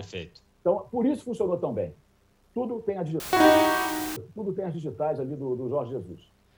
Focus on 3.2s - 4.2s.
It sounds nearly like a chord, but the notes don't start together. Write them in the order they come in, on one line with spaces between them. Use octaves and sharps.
F#4 E4 D#4 G4